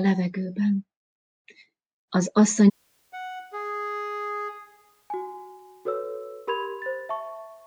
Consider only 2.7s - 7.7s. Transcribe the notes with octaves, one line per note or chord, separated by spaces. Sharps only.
F#5
G#4
F#4 G#5
F#4 A4 B4 C#5 E6
G4 A#4 B5 C6 G#6 F7
C5 A6
E5 A5 C#6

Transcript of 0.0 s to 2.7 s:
levegőben, az asszony